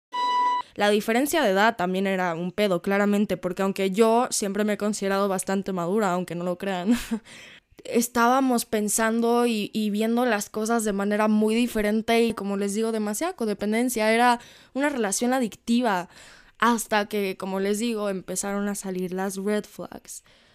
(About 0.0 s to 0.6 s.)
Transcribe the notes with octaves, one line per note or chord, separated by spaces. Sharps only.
B5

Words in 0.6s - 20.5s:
La diferencia de edad también era un pedo, claramente, porque aunque yo siempre me he considerado bastante madura, aunque no lo crean. estábamos pensando y, viendo las cosas de manera muy diferente y como les digo, demasiada codependencia, era una relación adictiva. Hasta que, como les digo, empezaron a salir las red flags.